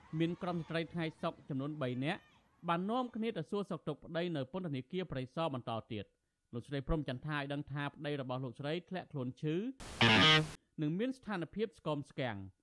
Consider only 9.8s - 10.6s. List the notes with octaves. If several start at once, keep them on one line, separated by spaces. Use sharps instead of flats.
A#2
A2
F#2
D#3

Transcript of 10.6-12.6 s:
និងមានស្ថានភាពស្គមស្គាំង